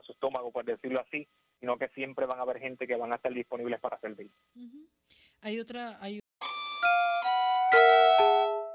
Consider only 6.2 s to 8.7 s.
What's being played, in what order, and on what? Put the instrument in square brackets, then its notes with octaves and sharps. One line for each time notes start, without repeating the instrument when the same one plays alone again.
[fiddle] D6
[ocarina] F5 [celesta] F6 D#7
[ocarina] F#5 [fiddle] B5
[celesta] A#4 F6 B6 [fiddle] E5
[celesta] G#4 A5